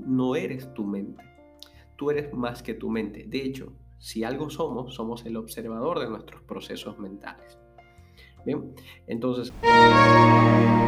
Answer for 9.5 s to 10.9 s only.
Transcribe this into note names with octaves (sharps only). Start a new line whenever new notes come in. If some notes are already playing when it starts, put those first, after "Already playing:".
A#2 G3 A#3 D#4 A#4
C#5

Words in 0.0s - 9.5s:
no eres tu mente. Tú eres más que tu mente. De hecho, si algo somos, somos el observador de nuestros procesos mentales. Bien, entonces